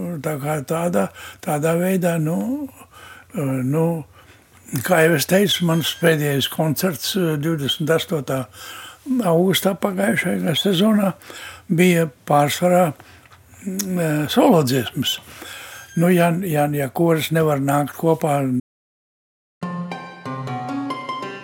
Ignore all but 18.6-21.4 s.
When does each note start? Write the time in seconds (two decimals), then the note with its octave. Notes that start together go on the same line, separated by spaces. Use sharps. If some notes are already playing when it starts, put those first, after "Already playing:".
19.63 F3
19.91 G5
20.25 C3
20.47 B2
20.69 C#4
20.90 C6
21.09 C6
21.22 G3